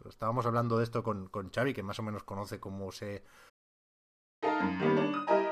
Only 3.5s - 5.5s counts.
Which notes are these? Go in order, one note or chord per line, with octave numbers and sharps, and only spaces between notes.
D#4 A4 A#4 F5
F#2
D#3 G3 A#3 B3 C#4
D4 C#5
D#6
E4 G4 A#4 D#5 G#5 A#5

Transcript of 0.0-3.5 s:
Estábamos hablando de esto con, con Xavi, que más o menos conoce cómo se